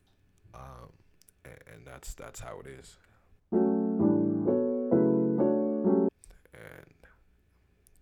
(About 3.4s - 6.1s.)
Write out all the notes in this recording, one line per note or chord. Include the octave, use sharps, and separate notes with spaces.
F#3 A3 C#4 F#4
A2 E3 G3 D4
B3 F#4 A4 C#5
C#3 F#3 A3 E4 B4
A3 D4 F#4 C#5
F#3 A3 C#4 G4